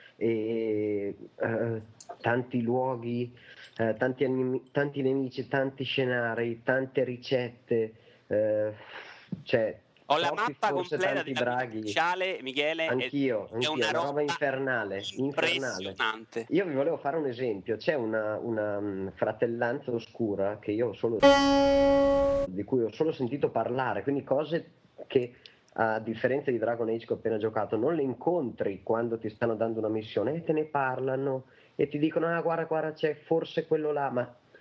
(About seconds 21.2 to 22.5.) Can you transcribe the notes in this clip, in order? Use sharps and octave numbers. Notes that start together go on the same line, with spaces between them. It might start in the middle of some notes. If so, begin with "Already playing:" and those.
C#4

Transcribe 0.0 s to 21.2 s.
E eh, tanti luoghi, eh, tanti, animi- tanti nemici, tanti scenari, tante ricette. eh, cioè, Ho la mappa completa vita draghi. ufficiale, Michele. Anch'io, è anch'io, una una roba infernale, infernale. Io vi volevo fare un esempio, c'è una, una, mh, fratellanza oscura che io solo-